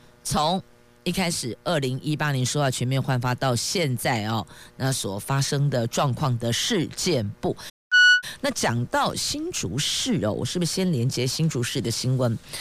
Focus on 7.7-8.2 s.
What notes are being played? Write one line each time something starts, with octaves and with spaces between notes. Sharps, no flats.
F#6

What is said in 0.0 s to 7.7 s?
从一开始二零一八年说要全面焕发到现在哦，那所发生的状况的事件簿。